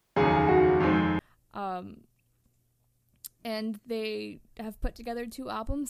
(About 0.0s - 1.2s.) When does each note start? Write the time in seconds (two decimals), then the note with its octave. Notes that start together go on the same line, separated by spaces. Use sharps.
0.16 F1 D#2 C#3 F#3 G#4
0.48 F#4
0.80 F2 D#3 G#3 C4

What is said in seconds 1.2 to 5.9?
Um, and they have put together two albums